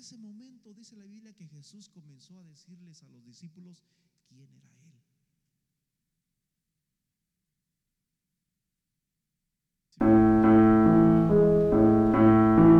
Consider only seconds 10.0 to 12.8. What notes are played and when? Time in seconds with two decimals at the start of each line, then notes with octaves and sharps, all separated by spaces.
10.01 A2
10.44 A2
10.86 E3
11.29 G#3
11.72 A2
12.14 A2
12.58 E3